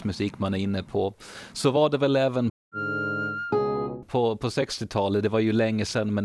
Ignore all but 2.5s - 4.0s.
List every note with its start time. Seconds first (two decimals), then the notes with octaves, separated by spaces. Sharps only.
2.74 G#2 D3 F6
3.52 C#2 B2 G#4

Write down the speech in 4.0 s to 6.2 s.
på, på 60-talet, det var ju länge sedan men